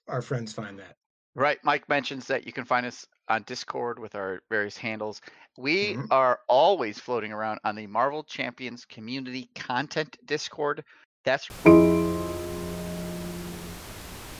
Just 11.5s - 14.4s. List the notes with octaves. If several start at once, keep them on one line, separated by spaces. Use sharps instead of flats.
F2 E4 G#4 D#5 C6 D7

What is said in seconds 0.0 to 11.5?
our friends find that? Right. Mike mentions that you can find us on Discord with our various handles. We Mhm. are always floating around on the Marvel Champions Community Content Discord. That's